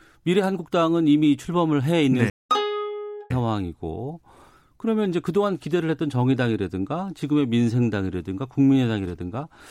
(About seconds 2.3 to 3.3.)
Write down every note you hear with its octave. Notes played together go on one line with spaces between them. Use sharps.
G#4 D#6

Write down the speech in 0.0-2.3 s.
미래한국당은 이미 출범을 해 있는 네.